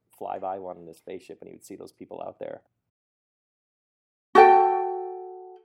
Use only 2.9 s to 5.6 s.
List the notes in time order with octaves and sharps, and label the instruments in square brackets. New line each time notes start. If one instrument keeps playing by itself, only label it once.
[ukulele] F#4 A4 G5